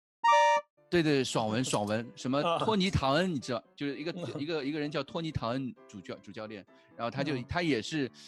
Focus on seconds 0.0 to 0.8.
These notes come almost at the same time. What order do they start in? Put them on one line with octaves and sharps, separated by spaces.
A#5 D6 D5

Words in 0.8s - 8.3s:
对对，爽文爽文，什么托尼唐恩，你知道，就是一个一个一个人叫托尼唐恩主教主教练，然后他就他也是